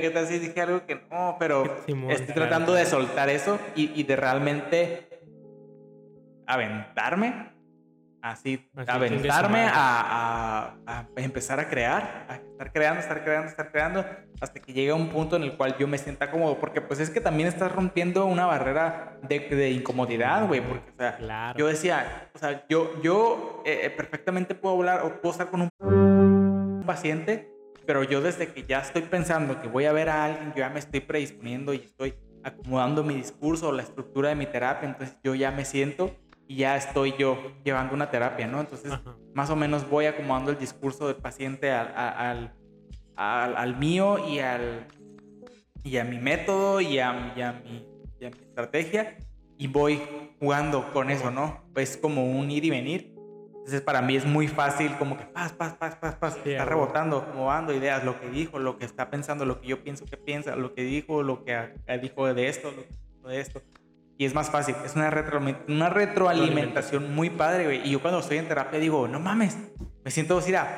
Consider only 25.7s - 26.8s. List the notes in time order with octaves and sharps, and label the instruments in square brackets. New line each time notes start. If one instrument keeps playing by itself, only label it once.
[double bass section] G2 G3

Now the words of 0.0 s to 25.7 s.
¿Qué tal si dije algo que no? Pero estoy tratando de soltar eso y, y de realmente aventarme así, aventarme a, a, empezar a crear, a estar creando, estar creando, estar creando, hasta que llegue a un punto en el cual yo me sienta cómodo, porque pues es que también estás rompiendo una barrera de, de incomodidad, güey, porque, o sea, yo decía, o sea, yo, yo eh, eh, perfectamente puedo hablar o puedo estar con un